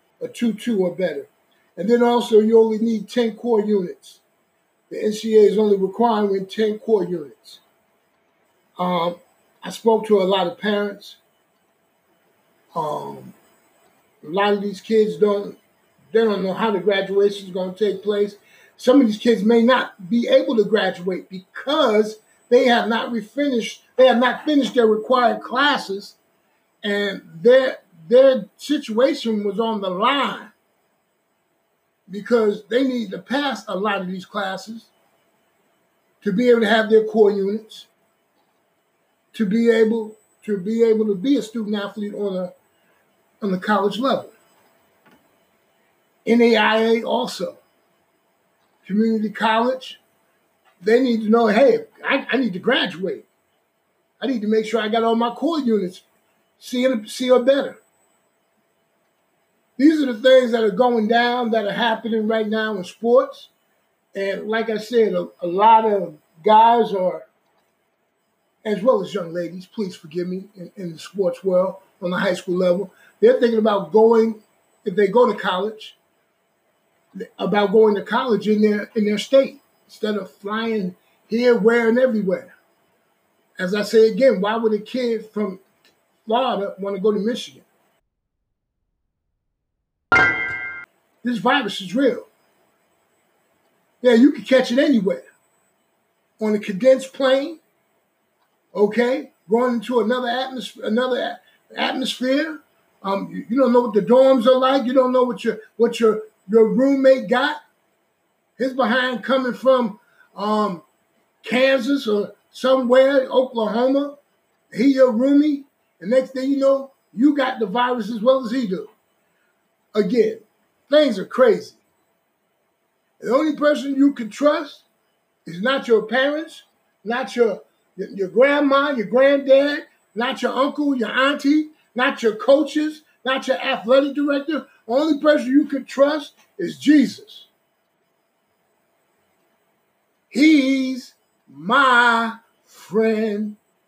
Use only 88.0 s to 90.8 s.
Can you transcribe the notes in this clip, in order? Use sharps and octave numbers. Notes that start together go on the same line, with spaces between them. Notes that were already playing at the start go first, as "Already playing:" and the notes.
F6 G6 B6 C7